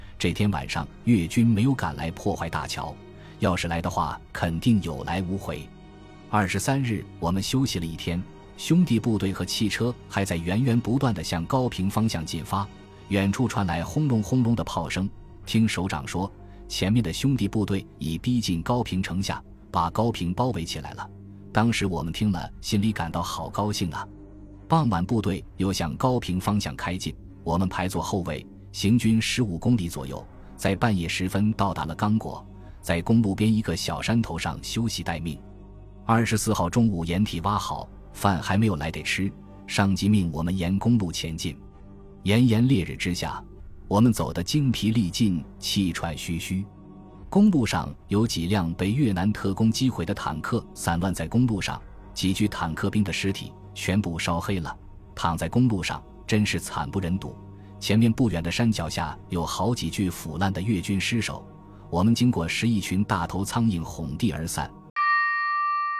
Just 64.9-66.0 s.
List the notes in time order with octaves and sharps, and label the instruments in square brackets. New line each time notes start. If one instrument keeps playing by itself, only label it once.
[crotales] D6 A#6 D7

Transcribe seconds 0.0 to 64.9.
这天晚上，越军没有赶来破坏大桥，要是来的话，肯定有来无回。二十三日，我们休息了一天，兄弟部队和汽车还在源源不断地向高平方向进发。远处传来轰隆轰隆的炮声，听首长说，前面的兄弟部队已逼近高平城下，把高平包围起来了。当时我们听了，心里感到好高兴啊！傍晚，部队又向高平方向开进，我们排作后卫，行军十五公里左右，在半夜时分到达了刚果，在公路边一个小山头上休息待命。二十四号中午，掩体挖好，饭还没有来得吃，上级命我们沿公路前进。炎炎烈日之下，我们走得精疲力尽，气喘吁吁。公路上有几辆被越南特工击毁的坦克散乱在公路上，几具坦克兵的尸体全部烧黑了，躺在公路上，真是惨不忍睹。前面不远的山脚下有好几具腐烂的越军尸首，我们经过时，一群大头苍蝇哄地而散，